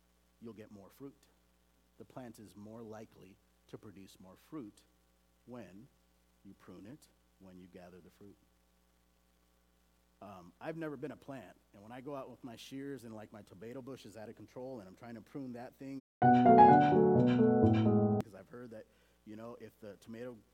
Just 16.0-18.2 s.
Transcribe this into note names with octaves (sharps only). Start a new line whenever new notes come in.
B2 F#5
F#3 A3 F5
G#5
D3 F#5
F#3 A3
B2
A3
A2
G#3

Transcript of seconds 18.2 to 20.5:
because I've heard that, you know, if the tomato